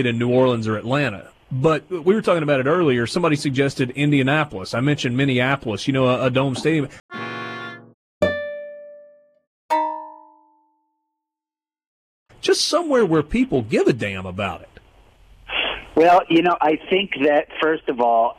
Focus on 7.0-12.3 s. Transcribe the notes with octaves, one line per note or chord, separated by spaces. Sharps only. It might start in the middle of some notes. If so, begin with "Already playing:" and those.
A#2 C#3 E3 F4 F#4
D5
D#4 A5 B5